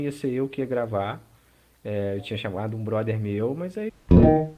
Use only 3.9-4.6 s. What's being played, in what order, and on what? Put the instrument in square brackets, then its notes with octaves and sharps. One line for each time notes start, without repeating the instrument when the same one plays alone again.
[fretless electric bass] F2
A#2
D#3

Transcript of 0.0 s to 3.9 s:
ia ser eu que ia gravar. É, eu tinha chamado um brother meu, mas aí